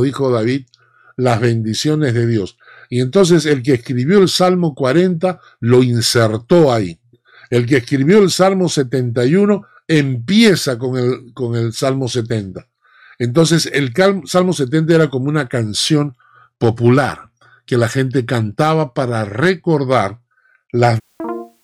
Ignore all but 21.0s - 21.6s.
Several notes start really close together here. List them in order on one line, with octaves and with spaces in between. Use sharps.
E4 A#3 F4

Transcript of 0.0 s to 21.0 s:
dijo David, las bendiciones de Dios. Y entonces el que escribió el Salmo 40 lo insertó ahí. El que escribió el Salmo 71 empieza con el, con el Salmo 70. Entonces el Salmo 70 era como una canción popular que la gente cantaba para recordar las